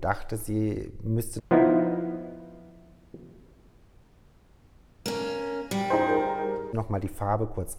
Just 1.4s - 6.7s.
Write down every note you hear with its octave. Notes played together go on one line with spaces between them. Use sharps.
F3 B3 D#4 E4
A#3 C#4
G3
D#4 G#4 C5
G#4 A#4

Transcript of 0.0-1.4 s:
dachte, sie müsste